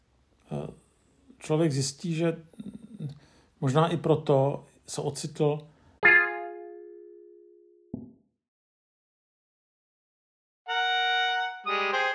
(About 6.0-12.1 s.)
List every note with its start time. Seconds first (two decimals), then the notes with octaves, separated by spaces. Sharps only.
6.03 F4 G#4
10.69 A#4 F#5
11.66 G3 G#3 D#6
11.93 G#4 C5 G5